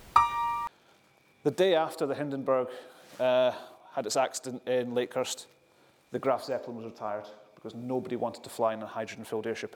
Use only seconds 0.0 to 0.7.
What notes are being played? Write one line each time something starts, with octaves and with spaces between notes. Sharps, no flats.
A#5 D6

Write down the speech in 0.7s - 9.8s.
The day after the Hindenburg uh, had its accident in Lakehurst, the Graf Zeppelin was retired because nobody wanted to fly in a hydrogen filled airship